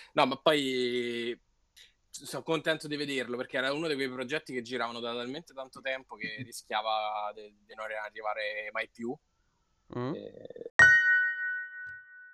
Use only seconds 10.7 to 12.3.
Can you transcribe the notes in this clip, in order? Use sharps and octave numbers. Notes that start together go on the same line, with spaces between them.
F#6 A#6